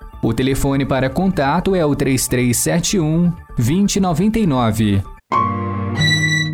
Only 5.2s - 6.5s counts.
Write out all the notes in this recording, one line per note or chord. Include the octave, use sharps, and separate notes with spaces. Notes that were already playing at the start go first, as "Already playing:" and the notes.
G2 A#2 C6 C#6
D#3 B6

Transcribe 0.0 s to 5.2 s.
O telefone para contato é o 3371 2099.